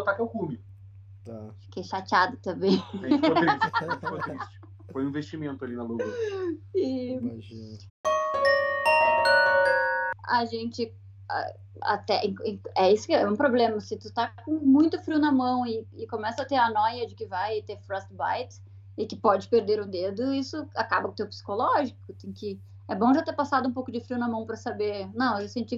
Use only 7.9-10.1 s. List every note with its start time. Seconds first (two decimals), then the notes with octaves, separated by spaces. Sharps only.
8.05 D#5 C#6
8.34 C#5
8.45 D5 A#6
8.86 D#5 A#5
9.01 E5
9.05 D#5
9.18 C#5
9.25 D5 F#6
9.46 C#5
9.65 C5 G#6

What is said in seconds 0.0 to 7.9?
ataque ao cume. Tá. Fiquei chateada também. Ficou triste. ficou triste. Foi um investimento ali na luva. E Imagina.